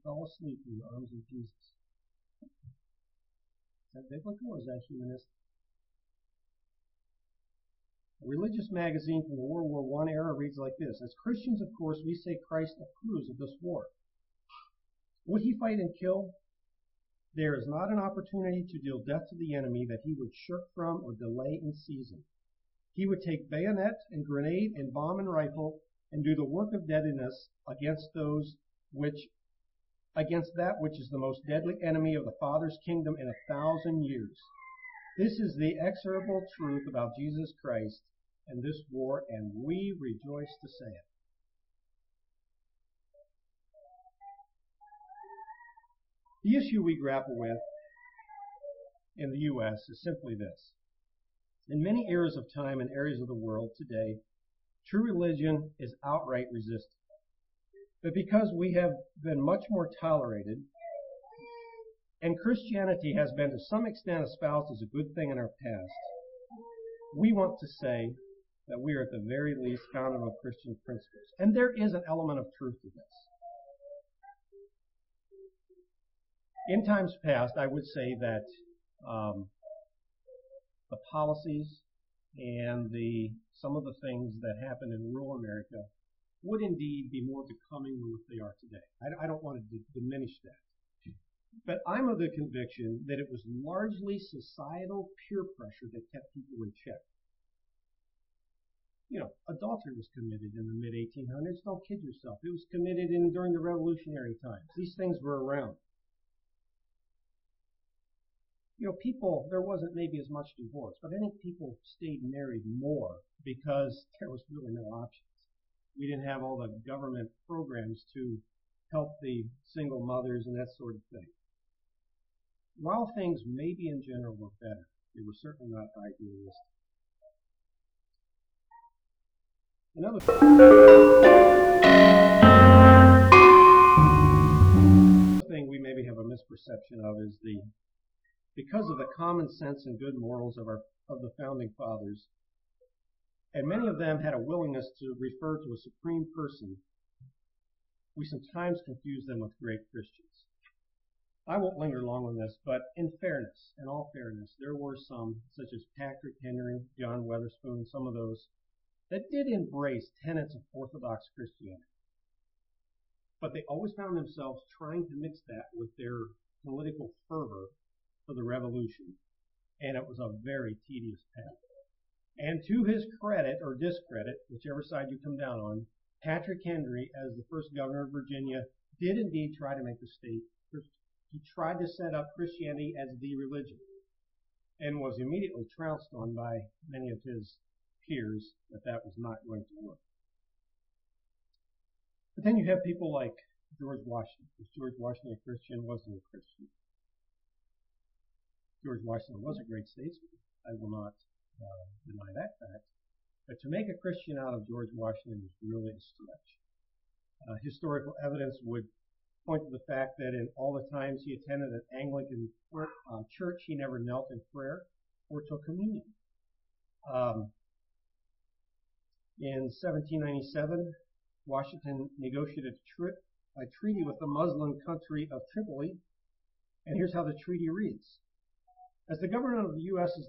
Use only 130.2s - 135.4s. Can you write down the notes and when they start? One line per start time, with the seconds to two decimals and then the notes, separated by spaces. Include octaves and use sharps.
130.28 A#4
130.42 D4
130.59 C5
130.71 G#4
130.88 B5
131.23 F4 F#4 D5 F5
131.84 F#3 G#3 C#4 B4 D#5 E5
132.43 F#2 A3 C4
133.32 F#4 C6 D6 D#7
133.97 G1 D2 D#3
134.60 F#2
134.74 F#3 D4